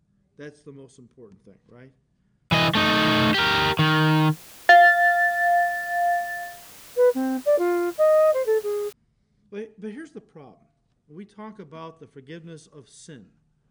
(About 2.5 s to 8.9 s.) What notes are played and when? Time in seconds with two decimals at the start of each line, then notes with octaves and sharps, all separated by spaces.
2.52 E3 D#5
2.75 A3 D#4
3.34 G4 A#4
3.79 D#3
4.69 F5 A6
6.97 B4
7.15 C4
7.46 D5
7.59 F4
7.98 D#5
8.34 C5
8.46 A4
8.63 G#4